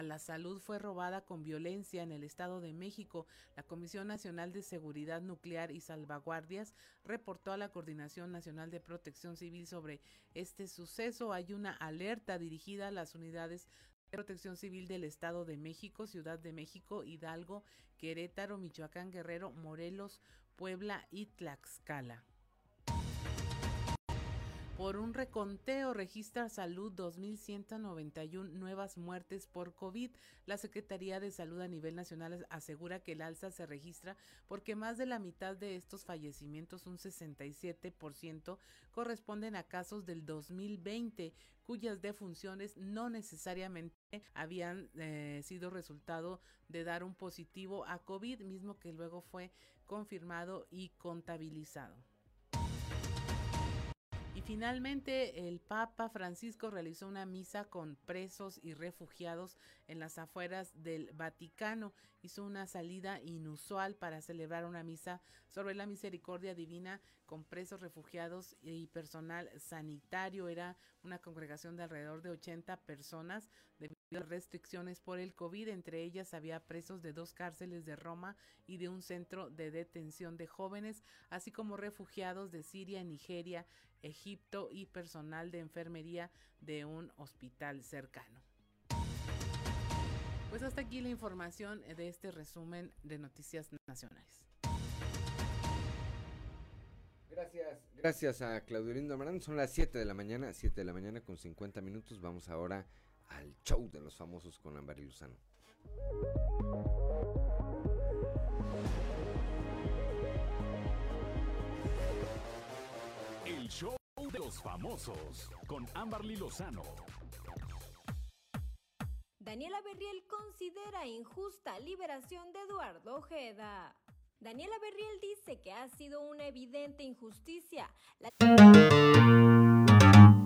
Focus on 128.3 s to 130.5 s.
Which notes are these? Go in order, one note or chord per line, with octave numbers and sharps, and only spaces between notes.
A#3
G#3
D#3
D3
A#2
G#2
G2
G#2